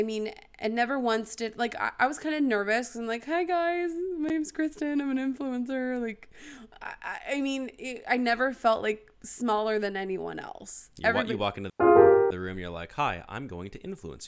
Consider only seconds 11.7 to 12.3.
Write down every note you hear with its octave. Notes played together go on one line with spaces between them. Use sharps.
F4 G#4
G4 A#4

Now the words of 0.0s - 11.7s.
mean, and never once did like I, I was kind of nervous I'm like, hi guys, my name's Krysten, I'm an influencer. Like, I, I- I mean, it, I never felt like smaller than anyone else. you, Everybody- you walk into